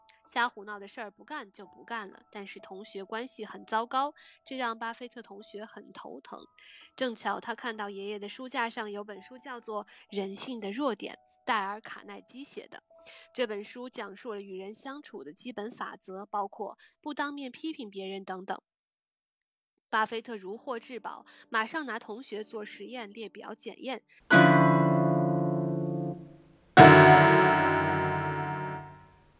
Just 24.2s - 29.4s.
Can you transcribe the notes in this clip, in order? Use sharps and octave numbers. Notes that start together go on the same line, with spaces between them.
D3 F3 C#4 E4 B5 F#6
F#2 D3 D#3 E4 F#4